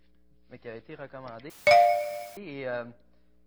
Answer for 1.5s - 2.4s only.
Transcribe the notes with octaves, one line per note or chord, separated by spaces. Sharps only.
D5 F5